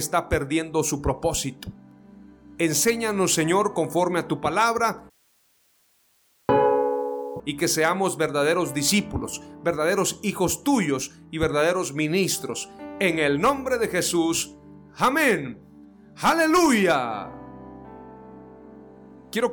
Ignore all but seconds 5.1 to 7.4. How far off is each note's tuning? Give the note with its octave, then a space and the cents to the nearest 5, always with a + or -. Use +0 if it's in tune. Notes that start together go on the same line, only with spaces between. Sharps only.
C#4 +0 G#4 +30 B4 +0